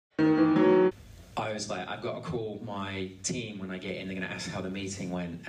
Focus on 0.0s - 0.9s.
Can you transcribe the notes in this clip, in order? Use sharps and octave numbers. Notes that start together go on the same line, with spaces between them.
D#3
E3
F#3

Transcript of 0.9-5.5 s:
I was like, I've got to call my team when I get in. They're going to ask how the meeting went.